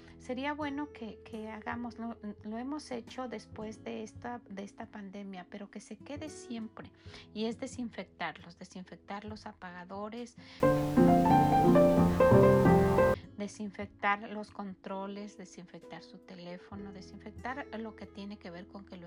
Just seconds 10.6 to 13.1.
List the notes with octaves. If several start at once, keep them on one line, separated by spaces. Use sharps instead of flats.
D3 C5
F3 C4
F5
A5
D3 G5
G5
F3 C4
D5
F2
C5
C3 G3 D5
C5
F2 G4
C5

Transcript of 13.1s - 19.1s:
desinfectar los controles, desinfectar su teléfono, desinfectar lo que tiene que ver con que lo